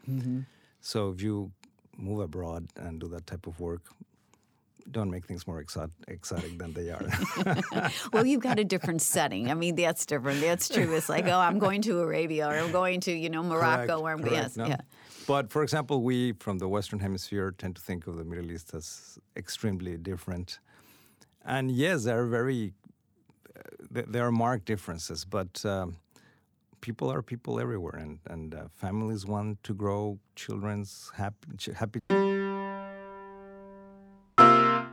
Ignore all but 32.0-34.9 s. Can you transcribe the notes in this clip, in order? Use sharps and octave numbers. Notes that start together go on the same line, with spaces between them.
G3
C3 A#3 F4 E6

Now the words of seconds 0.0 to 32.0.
Mm-hmm. So if you move abroad and do that type of work, don't make things more exotic, exotic than they are. well, you've got a different setting. I mean, that's different. That's true. It's like, oh, I'm going to Arabia or I'm going to, you know, Morocco or I'm correct, yes, no? yeah. But for example, we from the Western Hemisphere tend to think of the Middle East as extremely different. And yes, there are very uh, there are marked differences, but um, people are people everywhere, and and uh, families want to grow children's happy ch- happy